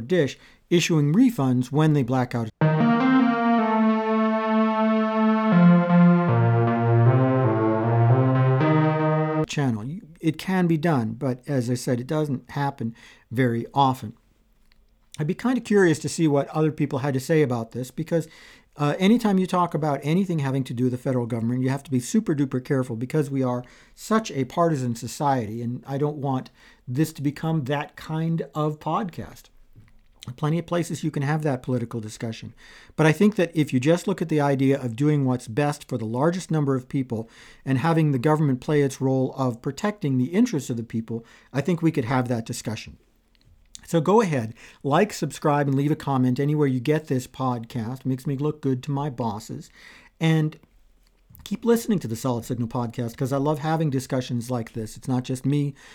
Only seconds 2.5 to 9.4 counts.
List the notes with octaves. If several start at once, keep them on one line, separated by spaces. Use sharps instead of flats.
D#3
A#3
C4
A#3
A3
F3
F3
A#2
A#2
C3
A2
A#2
C3
C3
D#3
D#3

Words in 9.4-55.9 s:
channel. It can be done, but as I said, it doesn't happen very often. I'd be kind of curious to see what other people had to say about this because uh, anytime you talk about anything having to do with the federal government, you have to be super duper careful because we are such a partisan society, and I don't want this to become that kind of podcast. Plenty of places you can have that political discussion. But I think that if you just look at the idea of doing what's best for the largest number of people and having the government play its role of protecting the interests of the people, I think we could have that discussion. So go ahead, like, subscribe, and leave a comment anywhere you get this podcast. It makes me look good to my bosses. And keep listening to the Solid Signal podcast because I love having discussions like this. It's not just me